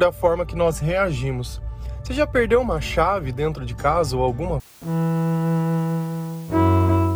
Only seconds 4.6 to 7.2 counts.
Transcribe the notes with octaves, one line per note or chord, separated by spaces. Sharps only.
E3
F#2 E4